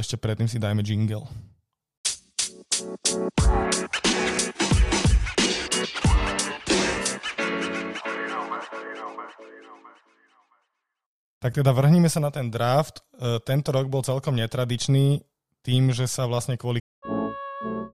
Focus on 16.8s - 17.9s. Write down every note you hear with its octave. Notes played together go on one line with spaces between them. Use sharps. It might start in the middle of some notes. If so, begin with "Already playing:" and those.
A#1 A2 F3 A3 C#4 C#5
C2 C3 F#3 A3